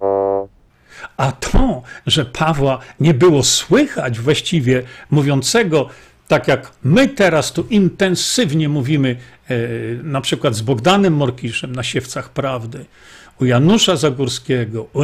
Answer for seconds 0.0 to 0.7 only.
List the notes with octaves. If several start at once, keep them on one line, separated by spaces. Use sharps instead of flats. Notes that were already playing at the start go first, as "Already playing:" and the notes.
Already playing: G2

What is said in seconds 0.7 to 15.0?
A to, że Pawła nie było słychać właściwie mówiącego, tak jak my teraz tu intensywnie mówimy, e, na przykład z Bogdanem Morkiszem na Siewcach Prawdy, u Janusza Zagórskiego, u